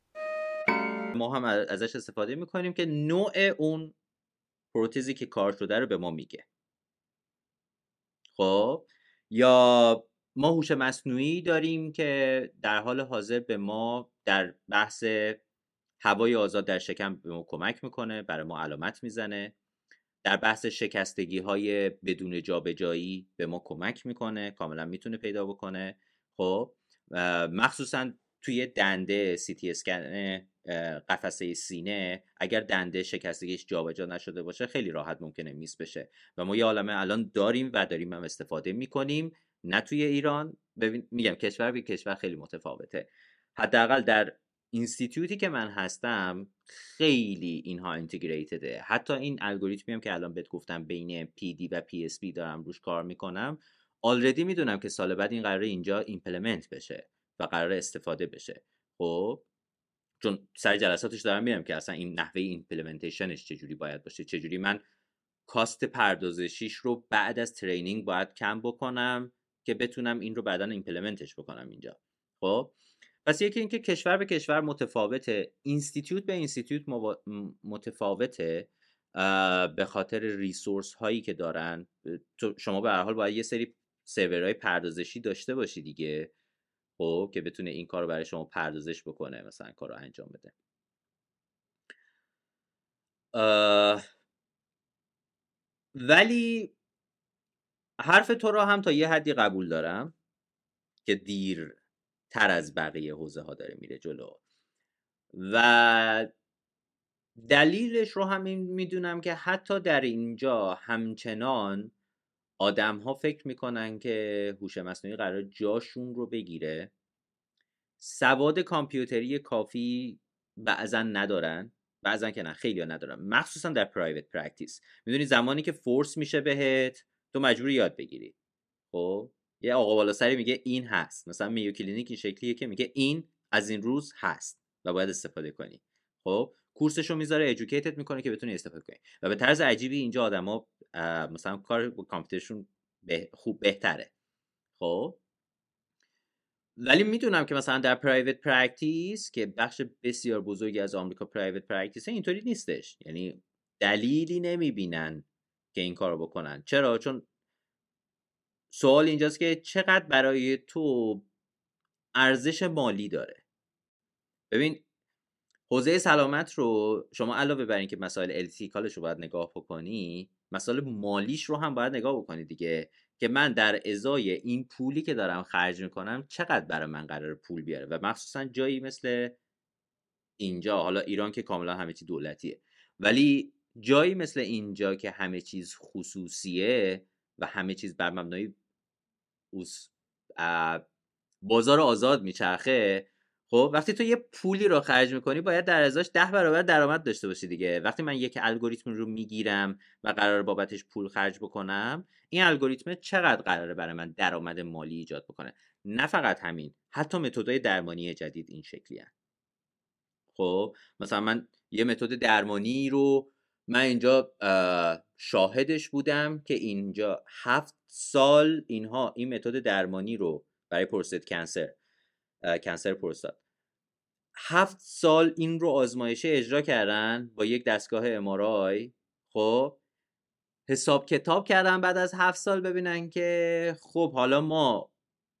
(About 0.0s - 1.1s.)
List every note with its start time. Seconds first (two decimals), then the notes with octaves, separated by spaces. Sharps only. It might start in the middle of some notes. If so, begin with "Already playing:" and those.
0.17 D#5
0.68 G3 A3 C#4 F#4 F5 A#5 C#7